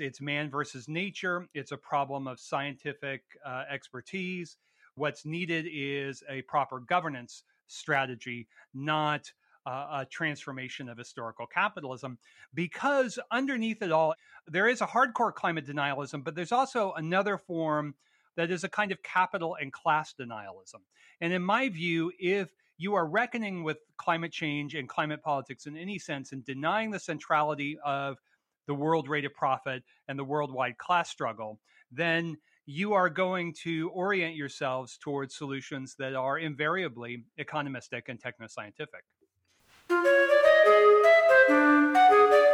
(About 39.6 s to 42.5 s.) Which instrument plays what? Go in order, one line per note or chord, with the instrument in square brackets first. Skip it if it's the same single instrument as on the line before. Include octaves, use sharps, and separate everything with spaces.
[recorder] F4
C#5
D5
D#5
G#4
E5
C5
D4
F#5
G#4
D5